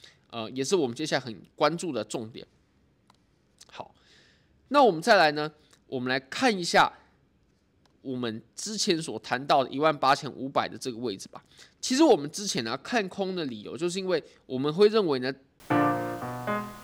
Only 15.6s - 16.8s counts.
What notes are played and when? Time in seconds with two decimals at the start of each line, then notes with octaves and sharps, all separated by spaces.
15.70 A#2 D3 F3 D4
16.22 B2
16.47 G#3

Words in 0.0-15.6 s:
呃，也是我们接下来很关注的重点。好，那我们再来呢，我们来看一下。我们之前所谈到的一万八千五百的这个位置吧，其实我们之前呢看空的理由，就是因为我们会认为呢，